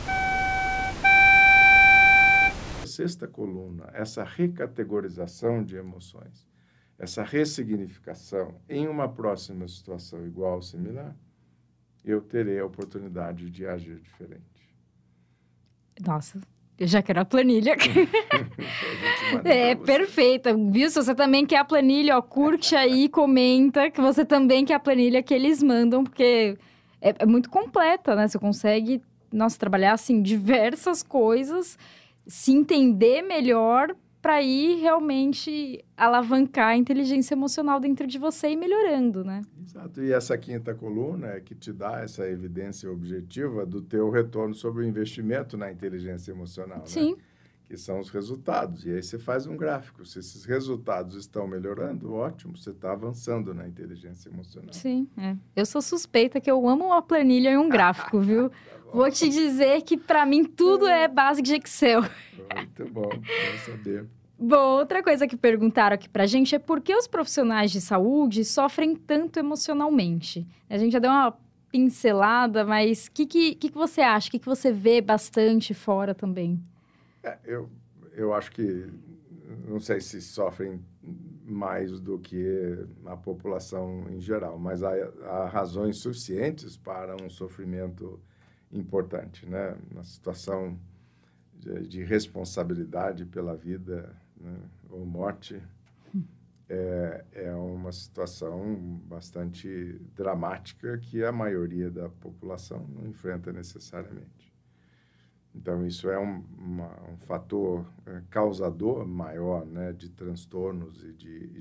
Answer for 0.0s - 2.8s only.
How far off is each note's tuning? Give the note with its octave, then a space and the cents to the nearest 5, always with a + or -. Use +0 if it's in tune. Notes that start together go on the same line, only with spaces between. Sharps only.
G5 -45
G5 -5